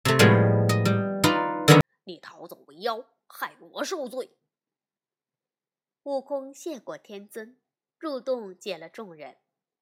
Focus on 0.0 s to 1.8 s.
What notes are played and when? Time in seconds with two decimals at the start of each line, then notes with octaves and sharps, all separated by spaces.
0.05 C3 A3
0.19 A2 F3 G3 G#3 B3
0.69 D#5
0.85 G3
1.24 D#4 F4 B4 D5
1.68 D3 D#3 F#3 B3 C#4 D#4